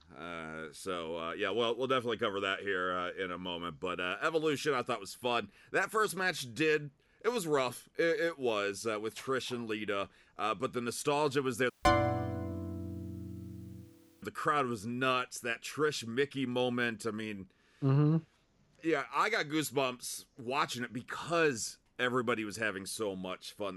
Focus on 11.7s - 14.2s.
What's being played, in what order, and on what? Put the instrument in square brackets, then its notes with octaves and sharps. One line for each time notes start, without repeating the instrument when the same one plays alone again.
[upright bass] F#2 A#2 [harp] B3 D4 E4 [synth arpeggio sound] D5 F#5 C6